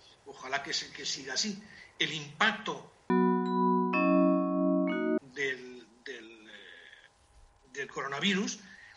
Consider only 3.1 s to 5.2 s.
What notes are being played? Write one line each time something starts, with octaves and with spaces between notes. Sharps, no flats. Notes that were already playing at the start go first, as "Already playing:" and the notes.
Already playing: F#3 B3 F#4 B5
B5
F#3 C#4 E4 D#5
A#3 D#4 F#4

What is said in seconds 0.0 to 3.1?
ojalá que, que siga así, el impacto